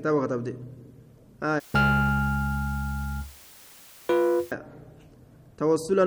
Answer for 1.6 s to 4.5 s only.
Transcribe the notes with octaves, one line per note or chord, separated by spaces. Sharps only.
C#2 G#5 F6
F4 B4